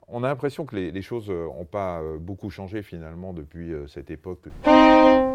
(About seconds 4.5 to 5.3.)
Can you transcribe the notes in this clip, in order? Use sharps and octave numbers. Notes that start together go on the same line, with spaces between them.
C4 D#4